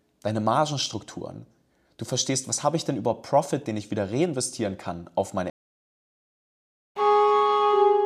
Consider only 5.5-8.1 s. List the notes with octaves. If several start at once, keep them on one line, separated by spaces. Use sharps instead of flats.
G#4 C#6
G4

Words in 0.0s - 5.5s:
deine Margenstrukturen. Du verstehst, was habe ich denn über Profit, den ich wieder reinvestieren kann auf meine